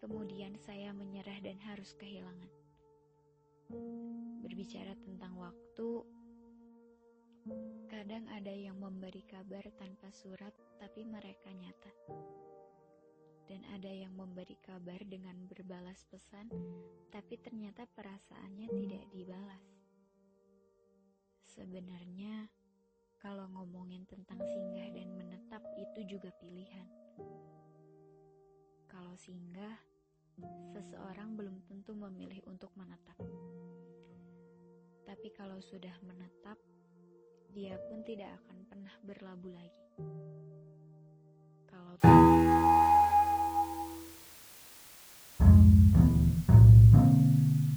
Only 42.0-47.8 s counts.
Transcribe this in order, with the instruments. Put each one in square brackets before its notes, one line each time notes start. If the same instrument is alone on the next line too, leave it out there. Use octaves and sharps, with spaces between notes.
[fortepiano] E2 [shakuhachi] G#5
[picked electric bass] C2 F2 G#2 G#3
D#1 D2 E3 B3
B1 A2 F#3
B2 D3 A#3 C4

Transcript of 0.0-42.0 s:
kemudian saya menyerah dan harus kehilangan. Berbicara tentang waktu, kadang ada yang memberi kabar tanpa surat, tapi mereka nyata dan ada yang memberi kabar dengan berbalas pesan, tapi ternyata perasaannya tidak dibalas. Sebenarnya, kalau ngomongin tentang singgah dan menetap, itu juga pilihan. Kalau singgah, seseorang belum tentu memilih untuk menetap, tapi kalau sudah menetap, dia pun tidak akan pernah berlabuh lagi. Kalau